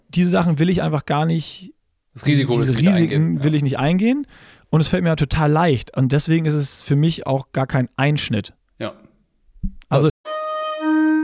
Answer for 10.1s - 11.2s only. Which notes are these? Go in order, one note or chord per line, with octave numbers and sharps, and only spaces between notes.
D#5
D#4